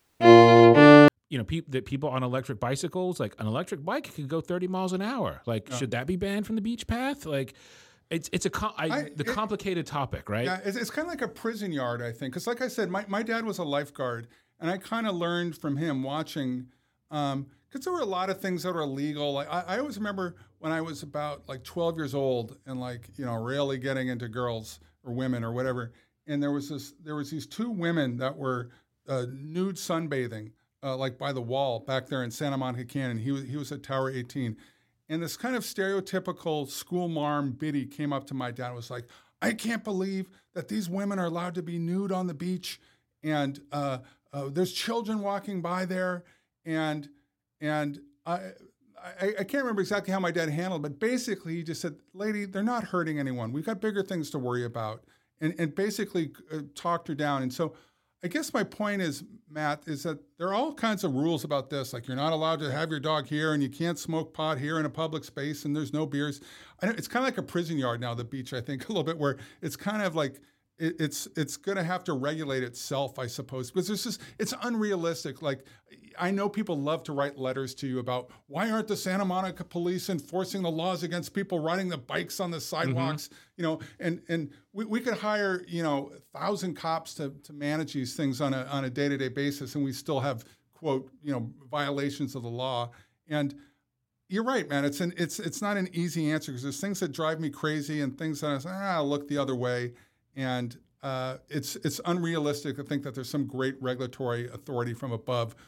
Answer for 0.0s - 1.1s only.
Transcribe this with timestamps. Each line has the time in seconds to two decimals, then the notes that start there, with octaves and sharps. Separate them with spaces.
0.23 A#2 F4
0.75 D3 D4